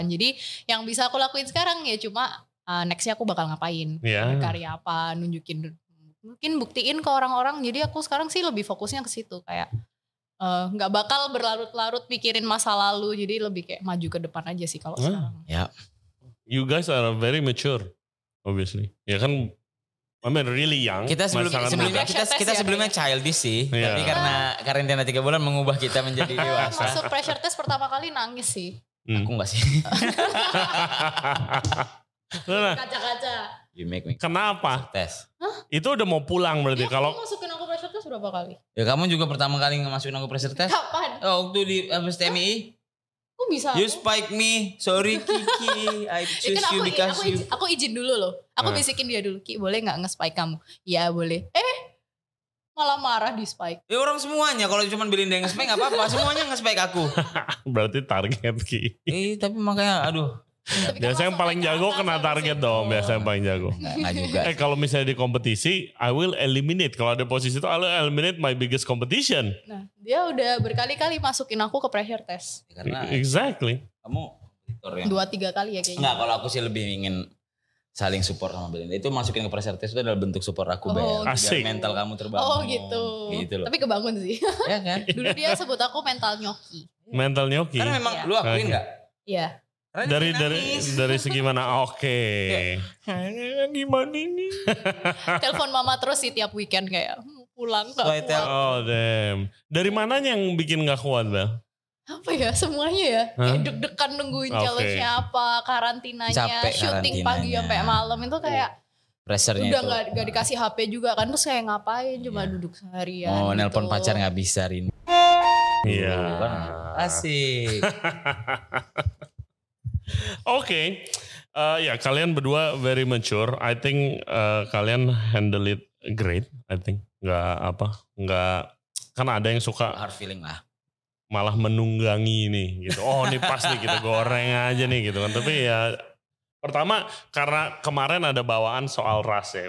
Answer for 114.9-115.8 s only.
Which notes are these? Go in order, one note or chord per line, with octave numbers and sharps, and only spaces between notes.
F4 F5
A#5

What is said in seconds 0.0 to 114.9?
Jadi yang bisa aku lakuin sekarang ya cuma eh, nextnya aku bakal ngapain, Iya. berkarya apa, nunjukin mungkin buktiin ke orang-orang. Jadi aku sekarang sih lebih fokusnya ke situ kayak eh, nggak bakal berlarut-larut pikirin masa lalu. Jadi lebih kayak maju ke depan aja sih kalau Hah? sekarang. ya You guys are very mature, obviously. Ya kan, I mean really young. kita sebelum sebelumnya kita kita ya, sebelumnya kayaknya. childish sih Iya. tapi karena karantina tiga bulan mengubah kita menjadi dewasa masuk pressure test pertama kali nangis sih. Hmm. aku enggak sih Nah, Kaca-kaca. you make me kenapa? tes Itu udah mau pulang berarti Ya, kalau kamu masukin aku pressure test berapa kali? Ya kamu juga pertama kali ngemasukin aku pressure test. Kapan? Oh, waktu di habis TMI. Kok bisa? You aku? spike me. Sorry Kiki. I choose you aku, because aku, you. izin, aku izin dulu loh. Aku Ah. bisikin dia dulu. Ki boleh gak nge-spike kamu? Ya boleh. Eh malah marah di spike. Ya orang semuanya kalau cuma Belinda yang nge-spike gak apa-apa. Semuanya nge-spike aku. berarti target Ki. Eh tapi makanya aduh. Tapi kan Biasanya yang paling jago kena target itu. dong, biasanya yang paling jago. Enggak juga. Eh kalau misalnya di kompetisi, I will eliminate. Kalau ada posisi itu, I will eliminate my biggest competition. Nah dia udah berkali-kali masukin aku ke pressure test. Karena Exactly. kamu Dua tiga kali ya kayaknya. Enggak, kalau aku sih lebih ingin saling support sama Belinda. Itu masukin ke pressure test itu adalah bentuk support aku Oh, Bel. Biar Asik. mental kamu terbangun. Oh gitu. Gitu loh. Tapi kebangun sih. ya kan? Dulu dia sebut aku mental nyoki. Mental nyoki. Karena memang Iya. lu akuin nggak? Iya. Karena Dari dari dari segi mana? Oke. Gimana ini? Telepon mama terus sih tiap weekend kayak "Hmm, pulang gak tel- kuat. Oh damn. Dari mananya yang bikin gak kuat Bel? Apa ya semuanya ya. Hah? Kayak deg-degan nungguin Oke. challenge-nya apa, karantinanya, Capek syuting pagi karantinanya. sampai malam itu kayak Pressernya udah itu. nggak nggak dikasih HP juga kan terus kayak ngapain cuma duduk seharian. Oh, gitu. nelpon pacar nggak bisa rindu.